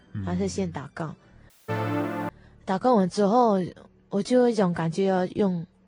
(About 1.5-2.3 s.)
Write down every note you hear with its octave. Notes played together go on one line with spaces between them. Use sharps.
A2 F3 D4 A4